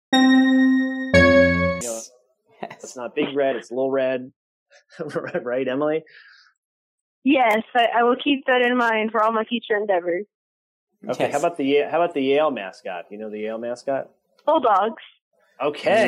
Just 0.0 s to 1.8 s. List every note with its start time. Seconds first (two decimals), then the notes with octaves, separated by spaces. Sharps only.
0.13 C4 A#6
1.13 F2 C#5 G#6 C#7